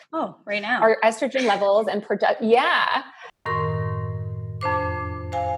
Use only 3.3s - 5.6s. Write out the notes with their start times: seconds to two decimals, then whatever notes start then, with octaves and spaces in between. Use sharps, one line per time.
3.45 F#2 A2 D#3 A#4 C6
4.61 F2 D4 C5 D6
5.32 C5 F5 G#5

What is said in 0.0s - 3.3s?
Oh, right now. Our estrogen levels and project, yeah.